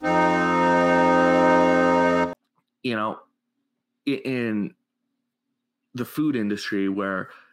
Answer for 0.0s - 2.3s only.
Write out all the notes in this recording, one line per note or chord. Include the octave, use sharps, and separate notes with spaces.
F2 C4 D#4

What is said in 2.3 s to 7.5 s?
you know, in the food industry where,